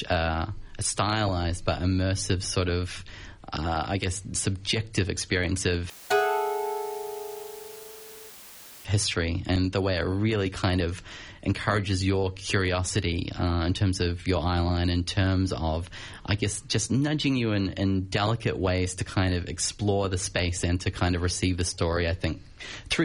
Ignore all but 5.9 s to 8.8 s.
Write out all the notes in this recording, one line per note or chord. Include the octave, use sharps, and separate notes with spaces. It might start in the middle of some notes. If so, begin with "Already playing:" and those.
G#4 A4 E5 F#5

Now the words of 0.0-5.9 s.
a, a stylized but immersive sort of. Uh, I guess subjective experience of